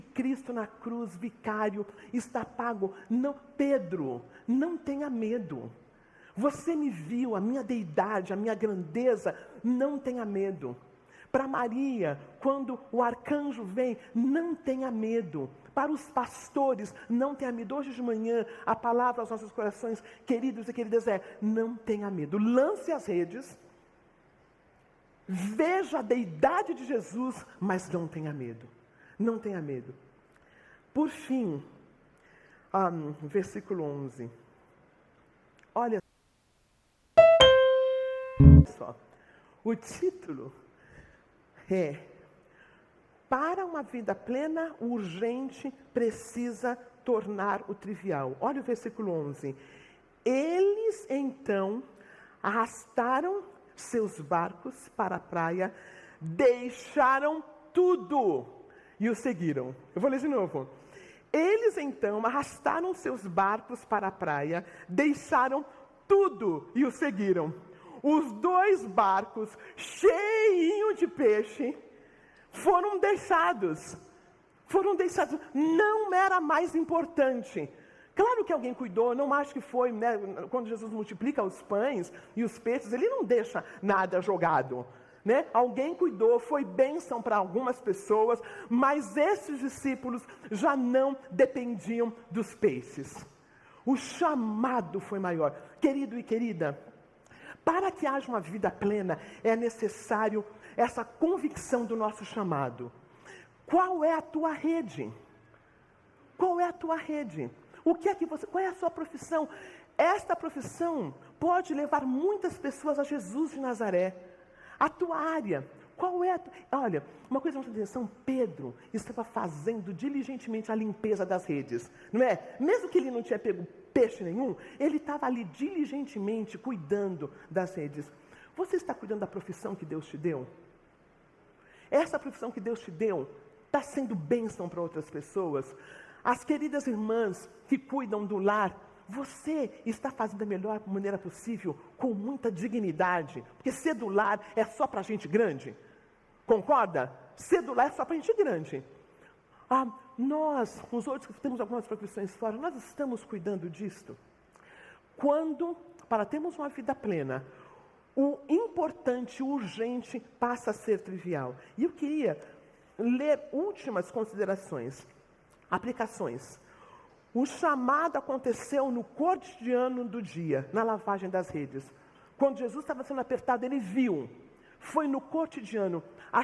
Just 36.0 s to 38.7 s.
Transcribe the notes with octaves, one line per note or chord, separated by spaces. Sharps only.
E5
C5 G7
D#2 C#3